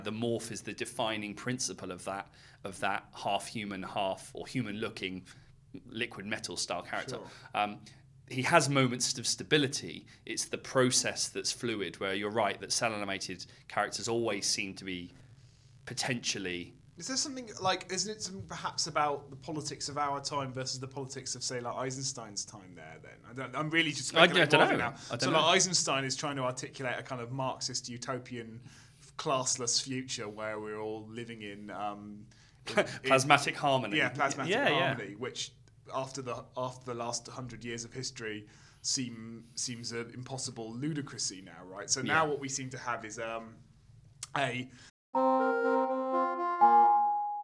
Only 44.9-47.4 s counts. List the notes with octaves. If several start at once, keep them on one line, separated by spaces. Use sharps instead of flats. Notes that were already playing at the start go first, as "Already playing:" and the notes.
C4 A#5
A#4
C4
C4
F4
F4
A#3 G#5